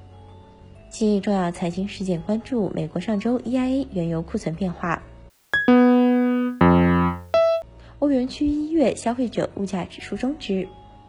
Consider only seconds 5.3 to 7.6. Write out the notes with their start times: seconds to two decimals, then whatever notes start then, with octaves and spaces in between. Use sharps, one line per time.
5.54 G#6
5.68 B3
6.61 F2
7.34 E5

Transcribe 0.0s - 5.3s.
今日重要财经事件关注：美国上周 EIA 原油库存变化。